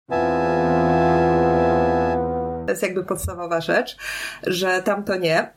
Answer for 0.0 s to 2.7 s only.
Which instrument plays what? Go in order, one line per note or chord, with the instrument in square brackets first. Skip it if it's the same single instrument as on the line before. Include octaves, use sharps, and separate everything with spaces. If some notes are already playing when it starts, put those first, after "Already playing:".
[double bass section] E2 [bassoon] B3 [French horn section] C4 F4 [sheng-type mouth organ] E5 G#5 A5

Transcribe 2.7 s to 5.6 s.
jest jakby podstawowa rzecz, że tam to nie.